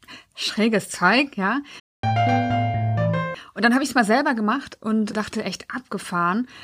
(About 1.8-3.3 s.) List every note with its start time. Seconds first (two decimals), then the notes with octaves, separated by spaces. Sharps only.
2.03 A2 G5
2.16 F5
2.27 B3 G5
2.50 A2 F5
2.74 A2
2.97 E3 D5
3.13 C5